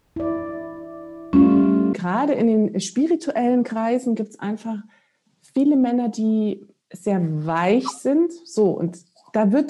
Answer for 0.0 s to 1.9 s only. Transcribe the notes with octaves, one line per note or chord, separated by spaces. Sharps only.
E4 D5
G3 A3 C#4 F4